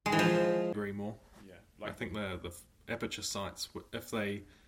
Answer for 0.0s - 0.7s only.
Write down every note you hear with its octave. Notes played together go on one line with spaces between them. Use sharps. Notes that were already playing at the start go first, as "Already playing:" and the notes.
G#3
E3
F3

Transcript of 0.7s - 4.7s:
agree more. Yeah, like I think the the aperture sights, if they